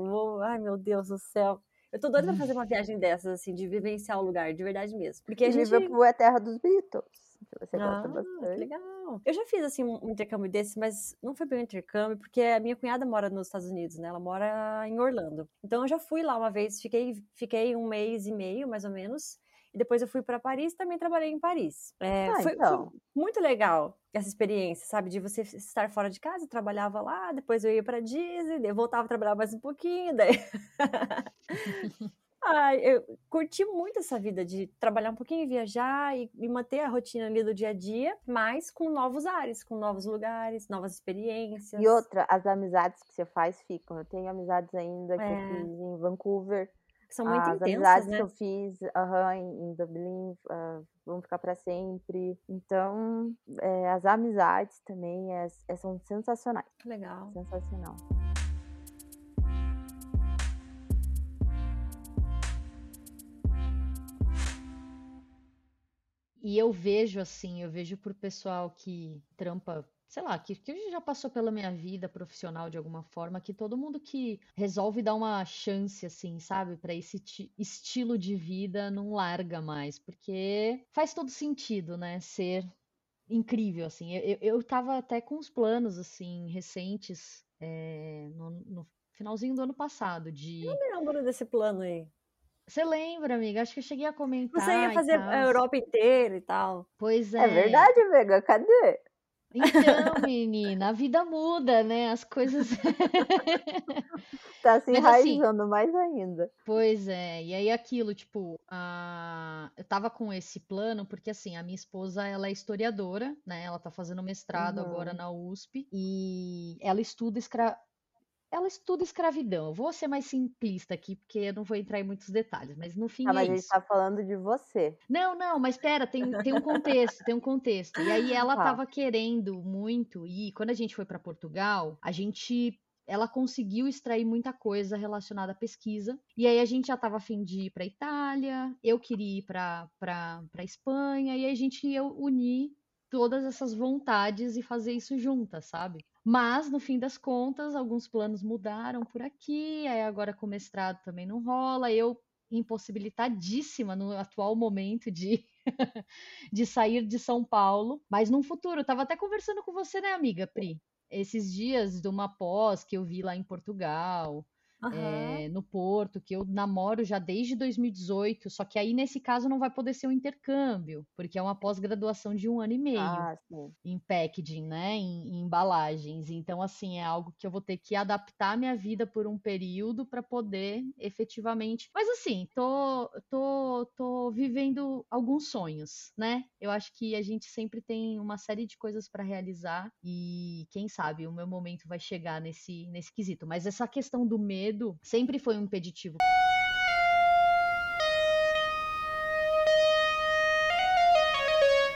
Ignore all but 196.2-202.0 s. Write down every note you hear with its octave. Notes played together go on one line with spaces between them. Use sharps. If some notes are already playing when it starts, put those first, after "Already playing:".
Already playing: F#5
F5
D#5
D#5
D#5
F5
F#5
F5
D#5
C#5
D#5
C#5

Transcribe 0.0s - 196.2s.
Vou, ai, meu Deus do céu. Eu tô doida pra fazer uma viagem dessas, assim, de vivenciar o lugar, de verdade mesmo. Porque a gente... Liverpool é a terra dos Beatles que você gosta ah, bastante. legal. Eu já fiz, assim, um intercâmbio desse, mas não foi bem um intercâmbio, porque a minha cunhada mora nos Estados Unidos, né? Ela mora em Orlando. Então eu já fui lá uma vez, fiquei, fiquei um mês e meio, mais ou menos. E depois eu fui para Paris também trabalhei em Paris. É, ah, foi, então. foi, muito legal essa experiência, sabe? De você estar fora de casa, trabalhava lá, depois eu ia para Disney, voltava a trabalhar mais um pouquinho, daí. Ah, eu curti muito essa vida de trabalhar um pouquinho, viajar e, e, manter a rotina ali do dia a dia, mas com novos ares, com novos lugares, novas experiências. E outra, as amizades que você faz ficam. Eu tenho amizades ainda é. que eu é. fiz em Vancouver. São muito as intensas, amizades né? que eu fiz em, em Dublin uh, vão ficar para sempre. Então, é, as amizades também é, é, são sensacionais. Legal. Sensacional. E eu vejo assim, eu vejo pro pessoal que trampa sei lá, que, que já passou pela minha vida profissional de alguma forma, que todo mundo que resolve dar uma chance, assim, sabe, para esse estilo de vida não larga mais, porque faz todo sentido, né, ser incrível, assim. Eu, eu tava até com uns planos, assim, recentes, é, no, no finalzinho do ano passado, de... Eu lembro desse plano aí. Você lembra, amiga? Acho que eu cheguei a comentar. Você ia fazer a Europa inteira e tal. Pois é. É verdade, Vega? Cadê? Então, menina, a vida muda, né? As coisas. tá se assim, enraizando assim, mais ainda. Pois é, e aí aquilo, tipo, a... eu tava com esse plano, porque assim, a minha esposa, ela é historiadora, né? Ela tá fazendo mestrado uhum. agora na USP, e ela estuda escra ela estuda escravidão. Eu vou ser mais simplista aqui, porque eu não vou entrar em muitos detalhes, mas no fim ah, é mas isso. a gente tá falando de você. Não, não, mas espera, tem, tem um contexto, tem um contexto. E aí ela estava ah. querendo muito, e quando a gente foi para Portugal, a gente ela conseguiu extrair muita coisa relacionada à pesquisa. E aí a gente já estava afim de ir para Itália, eu queria ir para Espanha, e aí a gente ia unir todas essas vontades e fazer isso juntas, sabe? Mas, no fim das contas, alguns planos mudaram por aqui, aí agora com mestrado também não rola. Eu impossibilitadíssima no atual momento de, de sair de São Paulo, mas num futuro, eu tava até conversando com você, né, amiga Pri? Esses dias de uma pós que eu vi lá em Portugal, Uhum. É, no Porto, que eu namoro já desde 2018, só que aí nesse caso não vai poder ser um intercâmbio, porque é uma pós-graduação de um ano e meio ah, em packaging, né? Em, em, embalagens. Então, assim, é algo que eu vou ter que adaptar a minha vida por um período para poder efetivamente. Mas assim, tô, tô, tô vivendo alguns sonhos, né? Eu acho que a gente sempre tem uma série de coisas para realizar e quem sabe o meu momento vai chegar nesse, nesse quesito. Mas essa questão do medo sempre foi um impeditivo